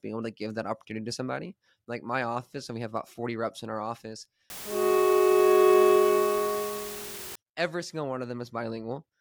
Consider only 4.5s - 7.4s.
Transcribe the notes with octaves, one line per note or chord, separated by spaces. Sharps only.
G#3 F#4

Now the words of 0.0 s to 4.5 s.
being able to give that opportunity to somebody. Like my office, and we have about 40 reps in our office.